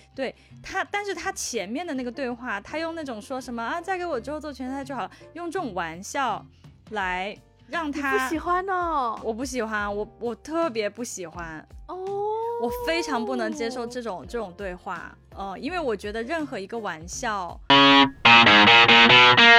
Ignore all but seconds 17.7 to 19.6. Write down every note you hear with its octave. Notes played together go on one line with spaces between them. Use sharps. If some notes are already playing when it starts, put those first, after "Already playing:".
Already playing: C#3
A#2
G#2
A#2
A#2
B2
A#3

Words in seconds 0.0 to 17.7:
对他，但是他前面的那个对话，他用那种说什么啊，嫁给我之后做全菜就好了，用这种玩笑来让他不喜欢哦，我不喜欢，我我特别不喜欢哦，我非常不能接受这种这种对话，呃，因为我觉得任何一个玩笑。